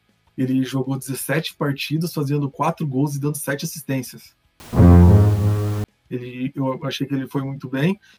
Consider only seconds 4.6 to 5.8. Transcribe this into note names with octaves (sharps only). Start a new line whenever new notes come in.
F2
G#2
G#2